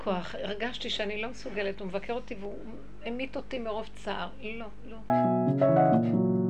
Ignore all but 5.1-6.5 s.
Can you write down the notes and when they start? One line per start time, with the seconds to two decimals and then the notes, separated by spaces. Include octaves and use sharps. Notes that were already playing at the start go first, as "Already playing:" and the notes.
Already playing: B2 E5 G#5
5.24 F#3
5.47 C#3
5.61 C#5 E5
5.68 E3
5.76 D#5 F#5
5.92 A#2
6.13 F#3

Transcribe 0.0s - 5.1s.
כוח, הרגשתי שאני לא מסוגלת, הוא מבקר אותי והוא המית אותי מרוב צער. לא, לא,